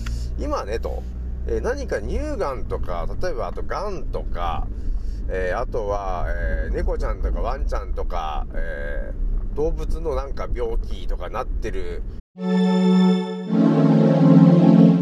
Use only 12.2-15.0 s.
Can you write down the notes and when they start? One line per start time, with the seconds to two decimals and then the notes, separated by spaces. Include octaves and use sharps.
12.35 F#3 A4 A6
13.44 D#3 F3 A3 C4 C#4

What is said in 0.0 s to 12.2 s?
今ね、と、えー何か乳がんとか、例えばあとがんとか、えーあとは、えー猫ちゃんとかワンちゃんとか、えー動物のなんか病気とかなってる